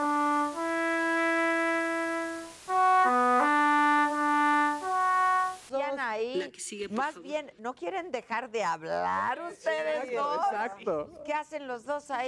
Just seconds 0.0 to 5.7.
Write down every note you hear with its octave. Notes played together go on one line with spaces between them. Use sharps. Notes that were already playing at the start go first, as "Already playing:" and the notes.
Already playing: D4
E4
F#4
B3
D4
D4
F#4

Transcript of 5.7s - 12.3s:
dos. hacían ahí? Más bien, ¿no quieren dejar de hablar ustedes Exacto, dos? exacto. ¿Qué hacen los dos ahí?